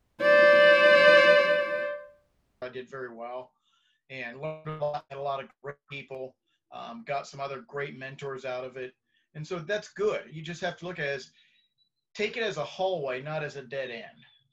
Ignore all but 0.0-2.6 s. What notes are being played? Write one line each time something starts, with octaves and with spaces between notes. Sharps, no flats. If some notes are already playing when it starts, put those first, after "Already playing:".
C5 D5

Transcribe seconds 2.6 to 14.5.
I did very well and learned a lot, had a lot of great people, um, got some other great mentors out of it. And so that's good. You just have to look at it as take it as a hallway, not as a dead end.